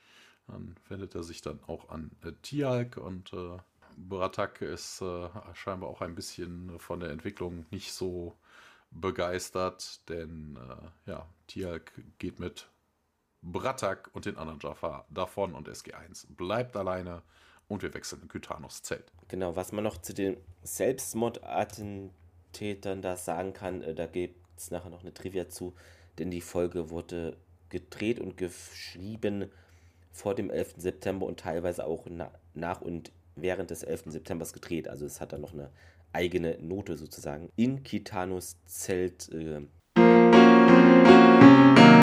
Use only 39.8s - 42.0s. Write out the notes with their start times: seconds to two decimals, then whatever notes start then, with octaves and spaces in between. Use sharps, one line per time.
39.96 F3 A#3
40.33 A#3 C#4 F#4
40.68 F3 C4
41.05 A#3 C#4 F#4
41.40 C3 C#4
41.76 D#3 F#3 A#3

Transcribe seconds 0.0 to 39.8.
Dann wendet er sich dann auch an äh, Tialk und äh, Bratak ist äh, scheinbar auch ein bisschen von der Entwicklung nicht so begeistert, denn äh, ja, Tialk geht mit Bratak und den anderen Jafar davon und SG1 bleibt alleine und wir wechseln in Kytanos Zelt. Genau, was man noch zu den Selbstmordattentätern da sagen kann, äh, da gibt es nachher noch eine Trivia zu, denn die Folge wurde gedreht und geschrieben vor dem 11. September und teilweise auch na nach und während des 11. September gedreht. Also es hat dann noch eine eigene Note sozusagen. In Kitanos Zelt, äh,